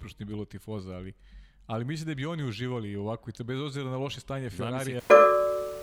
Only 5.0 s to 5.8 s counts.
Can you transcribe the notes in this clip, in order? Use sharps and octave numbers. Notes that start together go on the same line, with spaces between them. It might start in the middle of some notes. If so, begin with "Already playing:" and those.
F#4 A4 D5 D6 E6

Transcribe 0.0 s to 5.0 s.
nije bilo tifoza, ali ali mislim da bi oni uživali ovako, bez obzira na loše stanje Ferrarija.